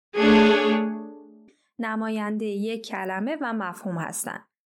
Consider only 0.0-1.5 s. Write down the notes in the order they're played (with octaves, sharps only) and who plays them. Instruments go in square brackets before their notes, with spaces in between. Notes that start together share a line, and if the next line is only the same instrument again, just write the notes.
[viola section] A3 D4 G#4 C#5